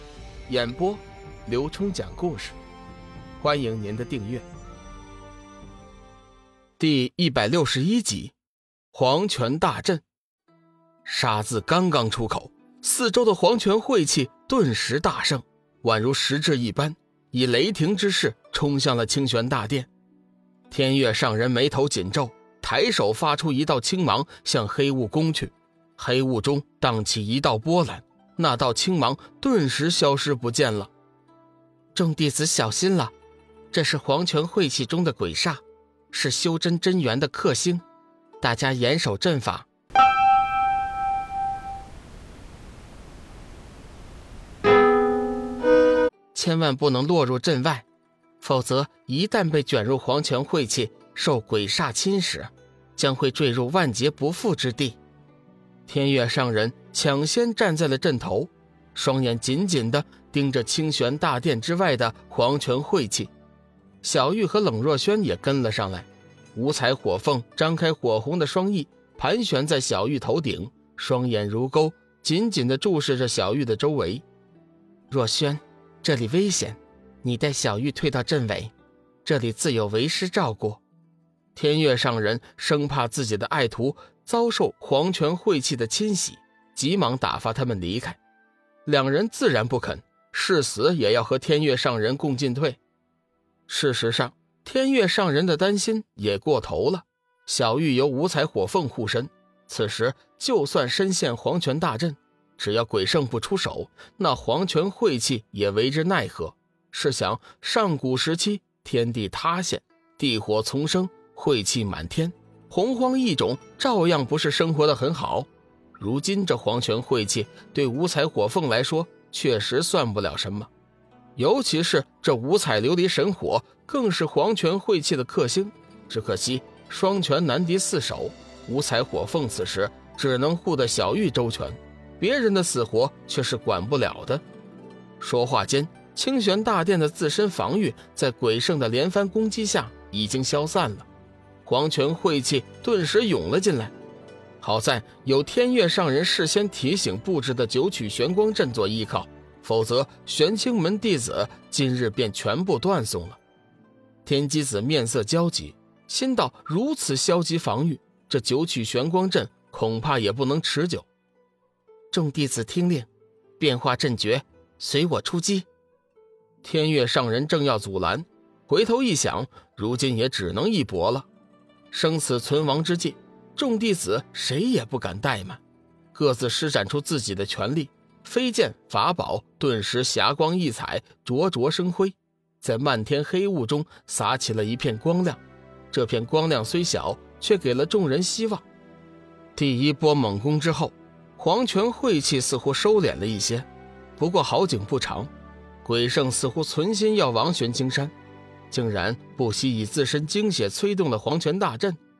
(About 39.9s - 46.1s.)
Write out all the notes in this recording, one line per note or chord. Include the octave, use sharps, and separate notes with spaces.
G5 E6
B3 C4 G#4
D#4 B4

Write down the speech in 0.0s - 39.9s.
演播刘冲讲故事。欢迎您的订阅。第一百六十一集，黄泉大阵。杀字刚刚出口，四周的黄泉晦气顿时大盛，宛如实质一般，以雷霆之势冲向了清玄大殿。天月上人眉头紧皱，抬手发出一道青芒，向黑雾攻去。黑雾中荡起一道波澜，那道青芒顿时消失不见了。众弟子小心了，这是黄泉晦气中的鬼煞，是修真真元的克星。大家严守阵法，